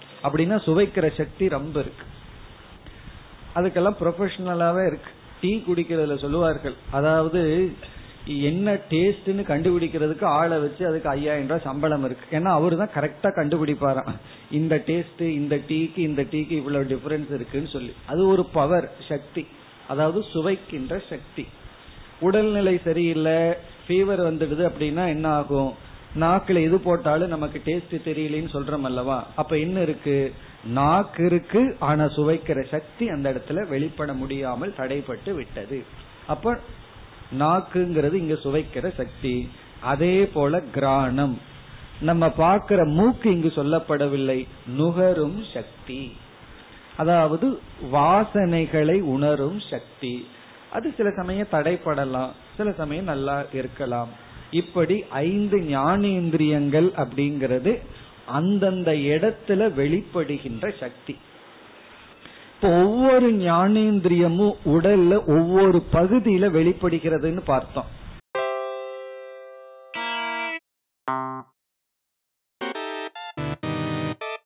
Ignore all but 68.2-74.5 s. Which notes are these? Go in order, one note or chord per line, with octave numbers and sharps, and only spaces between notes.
G4 C5 E5
A#3 E4
C3
A#3 C4 F#4 G4 C#5
D#4 G4 A4 E5 A#5
F5 A5
D2 B2 D3 E4
G2 B2 D3 D#3 D#4
A4 D#5 E5 D6